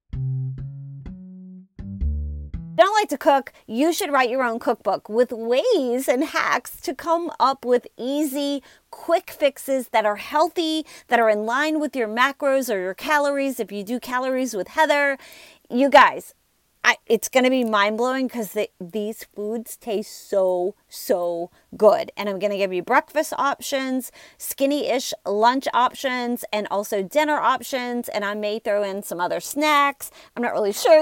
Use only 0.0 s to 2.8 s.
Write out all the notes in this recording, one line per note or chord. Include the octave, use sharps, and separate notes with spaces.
C3
C#3
F#3
G2
D2
E3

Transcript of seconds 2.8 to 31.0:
don't like to cook, you should write your own cookbook with ways and hacks to come up with easy, quick fixes that are healthy, that are in line with your macros or your calories. If you do calories with Heather, you guys, I, it's going to be mind blowing because the, these foods taste so, so good. And I'm going to give you breakfast options, skinny ish lunch options, and also dinner options. And I may throw in some other snacks. I'm not really sure